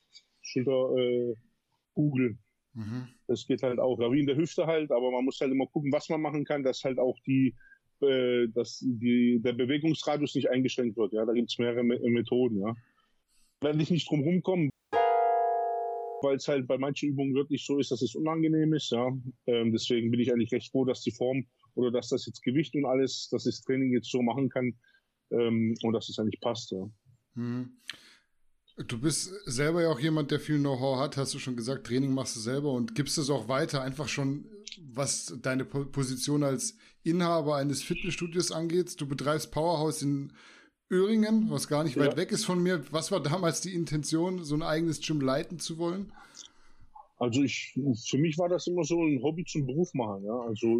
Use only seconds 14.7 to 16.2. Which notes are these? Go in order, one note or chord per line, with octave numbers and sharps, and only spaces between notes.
G#4 A#4 B4 F5 F#5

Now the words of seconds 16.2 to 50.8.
weil es halt bei manchen Übungen wirklich so ist, dass es unangenehm ist. Ja, ähm, deswegen bin ich eigentlich recht froh, dass die Form oder dass das jetzt Gewicht und alles, dass ich das Training jetzt so machen kann ähm, und dass es eigentlich passt. Ja. Hm. Du bist selber ja auch jemand, der viel Know-how hat, hast du schon gesagt, Training machst du selber und gibst es auch weiter, einfach schon, was deine Position als Inhaber eines Fitnessstudios angeht. Du betreibst Powerhouse in Öhringen, was gar nicht ja. weit weg ist von mir. Was war damals die Intention, so ein eigenes Gym leiten zu wollen? Also ich, für mich war das immer so ein Hobby zum Beruf machen. Ja? Also